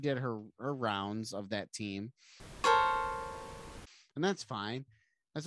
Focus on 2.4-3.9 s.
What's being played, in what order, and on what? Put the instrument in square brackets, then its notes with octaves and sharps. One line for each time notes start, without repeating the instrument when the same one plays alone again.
[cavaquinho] A4 A#4 C5 C#5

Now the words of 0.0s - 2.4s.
did her her rounds of that team